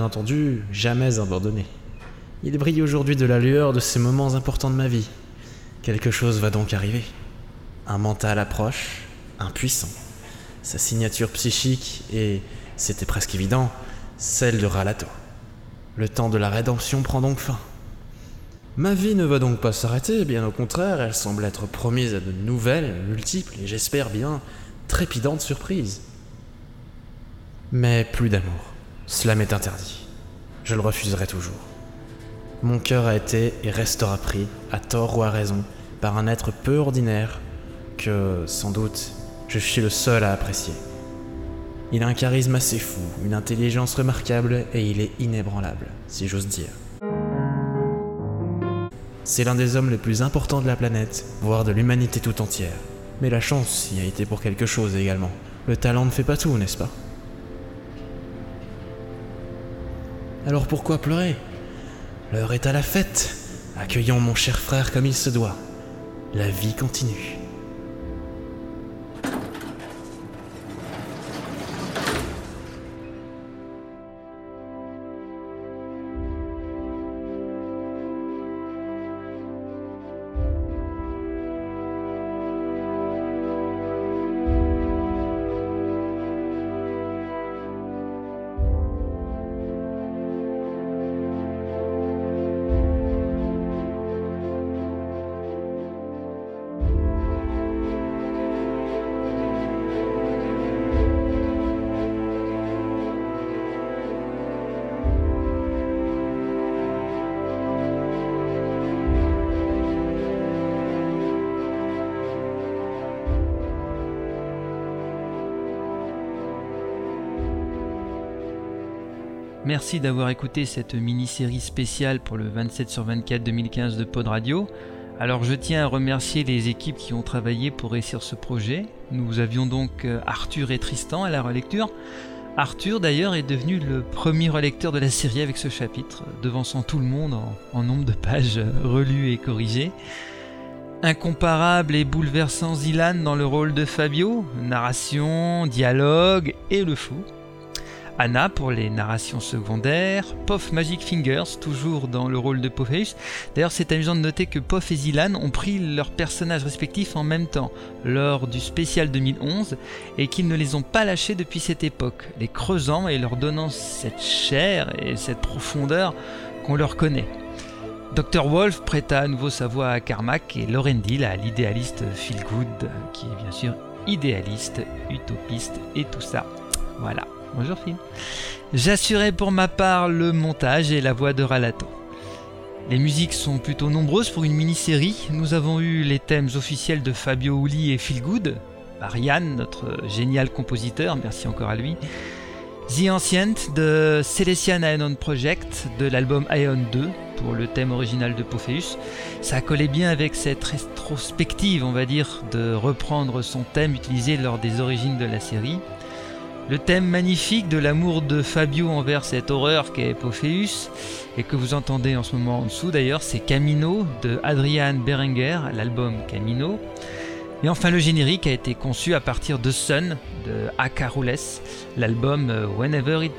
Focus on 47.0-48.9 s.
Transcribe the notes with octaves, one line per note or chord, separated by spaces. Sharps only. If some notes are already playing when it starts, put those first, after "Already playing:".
Already playing: G#3 A#4
D#2
C#3
G#3
D#2 G#4
D#2
G#1
F3
G#1 F4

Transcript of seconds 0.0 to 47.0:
entendu jamais abandonné. Il brille aujourd'hui de la lueur de ces moments importants de ma vie. Quelque chose va donc arriver. Un mental approche, impuissant. Sa signature psychique et, c'était presque évident, celle de Ralato. Le temps de la rédemption prend donc fin. Ma vie ne va donc pas s'arrêter, bien au contraire, elle semble être promise à de nouvelles, multiples et j'espère bien trépidantes surprises. Mais plus d'amour. Cela m'est interdit. Je le refuserai toujours. Mon cœur a été et restera pris, à tort ou à raison, par un être peu ordinaire que, sans doute, je suis le seul à apprécier. Il a un charisme assez fou, une intelligence remarquable et il est inébranlable, si j'ose dire.